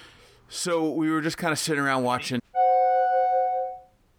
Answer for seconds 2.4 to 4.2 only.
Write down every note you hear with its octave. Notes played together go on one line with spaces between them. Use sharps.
C5 F#5